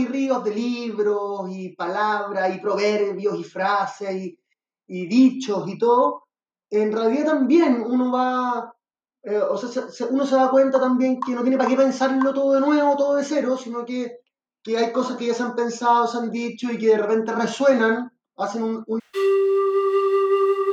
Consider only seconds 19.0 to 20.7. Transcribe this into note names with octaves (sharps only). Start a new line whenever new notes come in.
G4